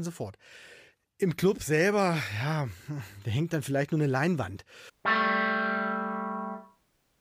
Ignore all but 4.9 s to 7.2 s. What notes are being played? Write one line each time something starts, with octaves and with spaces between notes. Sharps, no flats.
G3 A3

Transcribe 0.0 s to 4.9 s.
so fort. Im Club selber, ja, da hängt dann vielleicht nur eine Leinwand.